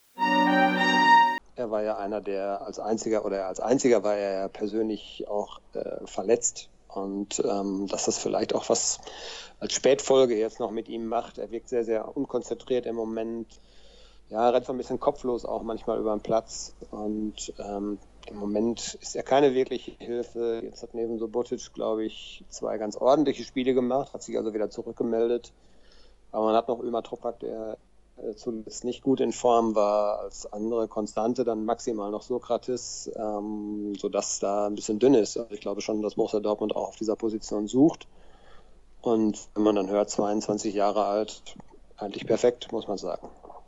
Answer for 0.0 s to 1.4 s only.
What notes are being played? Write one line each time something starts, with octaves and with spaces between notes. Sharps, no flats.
F#3 B3 D4 A#5
G5
A#5